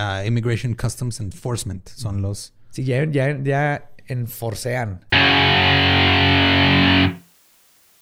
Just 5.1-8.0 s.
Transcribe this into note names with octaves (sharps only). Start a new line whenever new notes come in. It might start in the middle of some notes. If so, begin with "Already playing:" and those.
F#2 C#3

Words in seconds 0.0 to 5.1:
Immigration Customs Enforcement. Son los Sí, ya, ya, ya enforcean.